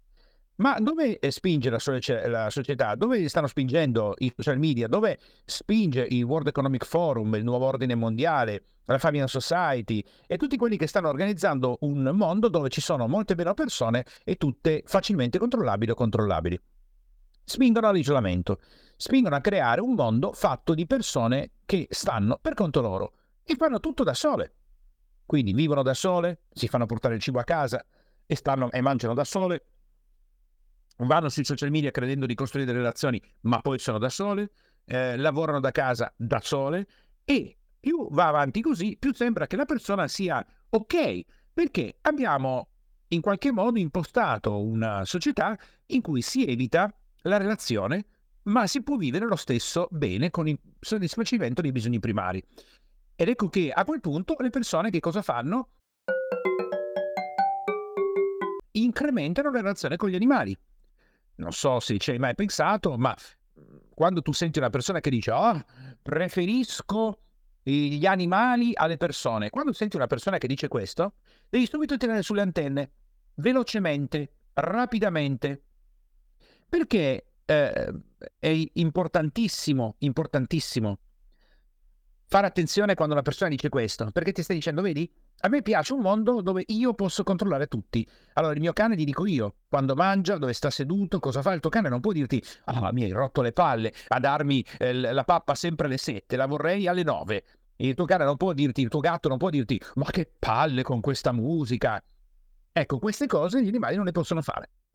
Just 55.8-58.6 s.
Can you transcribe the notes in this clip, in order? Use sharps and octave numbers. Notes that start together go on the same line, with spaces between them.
C5
B4
F#4
A#4
D5
D5
F#5
G5
G#4
G4
G4
F4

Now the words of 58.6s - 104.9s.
Incrementano la relazione con gli animali. Non so se ci hai mai pensato, ma quando tu senti una persona che dice oh, preferisco gli animali alle persone, quando senti una persona che dice questo, devi subito tirare sulle antenne, velocemente, rapidamente, perché eh, è importantissimo, importantissimo fare attenzione quando una persona dice questo, perché ti stai dicendo, vedi, a me piace un mondo dove io posso controllare tutti. Allora, il mio cane gli dico io, quando mangia, dove sta seduto, cosa fa. Il tuo cane non può dirti, ah, mi hai rotto le palle a darmi eh, la pappa sempre alle sette, la vorrei alle nove. Il tuo cane non può dirti, il tuo gatto non può dirti, ma che palle con questa musica. Ecco, queste cose gli animali non le possono fare.